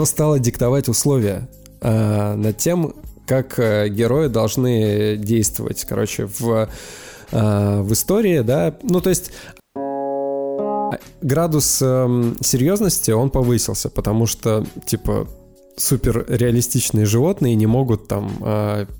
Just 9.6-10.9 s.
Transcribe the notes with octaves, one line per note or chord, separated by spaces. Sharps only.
C#3
G#3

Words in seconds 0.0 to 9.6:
стало диктовать условия э, над тем, как э, герои должны действовать, короче, в э, в истории, да, ну то есть